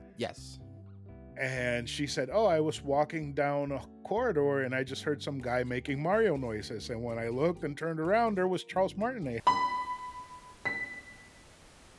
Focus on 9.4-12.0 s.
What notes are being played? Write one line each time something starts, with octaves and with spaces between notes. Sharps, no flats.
B5
B6